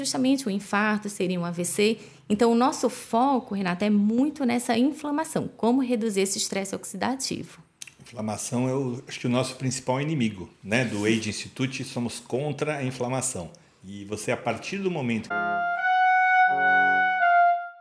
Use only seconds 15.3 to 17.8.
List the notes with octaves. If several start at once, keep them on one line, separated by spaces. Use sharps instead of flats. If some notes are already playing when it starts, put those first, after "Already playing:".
Already playing: G#2 F3 F5
F#5
F#2 C#3 F#3 F#5
F5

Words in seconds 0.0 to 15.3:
justamente um infarto, seria um AVC. Então, o nosso foco, Renata, é muito nessa inflamação, como reduzir esse estresse oxidativo. Inflamação é, o, acho que o nosso principal inimigo, né? Do Age Institute, somos contra a inflamação. E você, a partir do momento